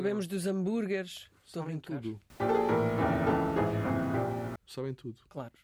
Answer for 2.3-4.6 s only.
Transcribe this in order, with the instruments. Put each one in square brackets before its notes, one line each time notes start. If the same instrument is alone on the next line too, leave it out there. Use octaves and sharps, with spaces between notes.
[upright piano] A#1 A#2 G4
A4
G#4
A#1 A2 E3 A#4
F1 D#2 C#3 E3
C#2 C#3 E3 A4
A1 G#2 E3 G#4
F#1 F2 C3 E3
A#1 A#2 G4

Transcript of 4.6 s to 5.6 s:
sabem tudo. Claro.